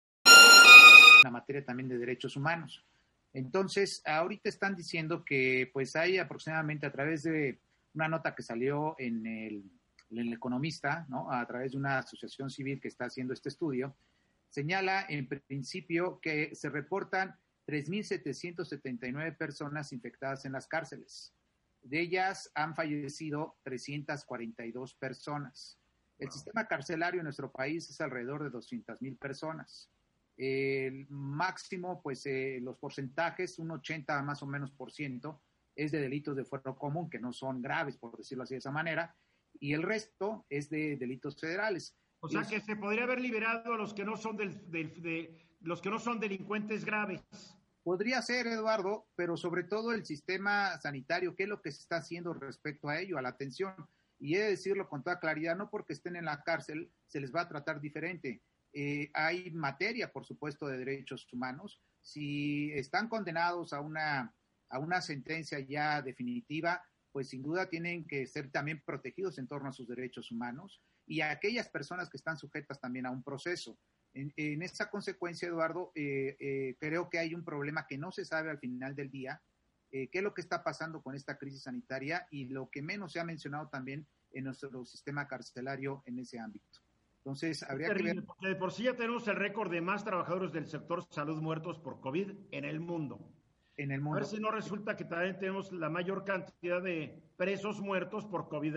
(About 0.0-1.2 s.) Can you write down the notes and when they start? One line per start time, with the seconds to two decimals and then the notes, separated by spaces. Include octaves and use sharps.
0.27 F6
0.67 D#6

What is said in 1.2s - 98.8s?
la materia también de derechos humanos. Entonces, ahorita están diciendo que pues hay aproximadamente a través de una nota que salió en el el economista, ¿no? a través de una asociación civil que está haciendo este estudio, señala en principio que se reportan 3.779 personas infectadas en las cárceles. De ellas han fallecido 342 personas. El sistema carcelario en nuestro país es alrededor de 200.000 personas. El máximo, pues eh, los porcentajes, un 80 más o menos por ciento, es de delitos de fuero común, que no son graves, por decirlo así de esa manera, y el resto es de delitos federales. O sea que se podría haber liberado a los que no son del, de los que no son delincuentes graves. Podría ser, Eduardo, pero sobre todo el sistema sanitario, ¿qué es lo que se está haciendo respecto a ello, a la atención? Y he de decirlo con toda claridad, no porque estén en la cárcel se les va a tratar diferente. Eh, hay materia, por supuesto, de derechos humanos. Si están condenados a una, a una sentencia ya definitiva, pues sin duda tienen que ser también protegidos en torno a sus derechos humanos y a aquellas personas que están sujetas también a un proceso. En, esa consecuencia, Eduardo, eh, eh, creo que hay un problema que no se sabe al final del día, eh, qué es lo que está pasando con esta crisis sanitaria y lo que menos se ha mencionado también en nuestro sistema carcelario en ese ámbito. Entonces, habría que ver... de por sí ya tenemos el récord de más trabajadores del sector salud muertos por COVID en el mundo en el mundo. A ver si no resulta que también tenemos la mayor cantidad de presos muertos por COVID